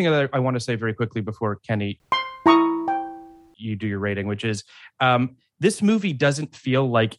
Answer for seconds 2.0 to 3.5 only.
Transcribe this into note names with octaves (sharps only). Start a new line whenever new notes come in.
C6
E4 A#5 C#6 D#6
G5